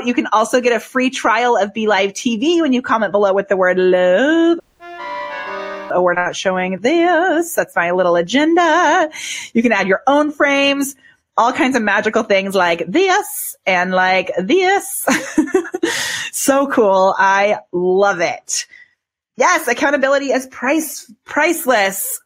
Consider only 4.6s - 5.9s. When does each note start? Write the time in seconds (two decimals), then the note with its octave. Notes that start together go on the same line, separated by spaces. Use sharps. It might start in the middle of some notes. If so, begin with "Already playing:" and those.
4.82 F4
4.99 D4 B5 C6
5.31 C#5 F#5 A5
5.47 G3 D#4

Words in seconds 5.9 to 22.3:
Oh, we're not showing this. That's my little agenda. You can add your own frames all kinds of magical things like this and like this. so cool. I love it. Yes, accountability is price priceless.